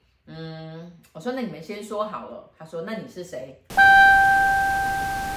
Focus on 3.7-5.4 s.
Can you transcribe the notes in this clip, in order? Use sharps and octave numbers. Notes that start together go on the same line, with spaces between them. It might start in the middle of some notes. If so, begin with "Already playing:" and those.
G5 G6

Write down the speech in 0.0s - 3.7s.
嗯，我说那你们先说好了。他说，那你是谁？